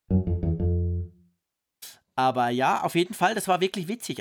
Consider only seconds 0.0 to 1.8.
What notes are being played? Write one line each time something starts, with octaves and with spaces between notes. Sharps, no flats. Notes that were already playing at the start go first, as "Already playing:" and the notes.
F#2
F2
E2
F2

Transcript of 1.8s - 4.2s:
Aber ja, auf jeden Fall, das war wirklich witzig.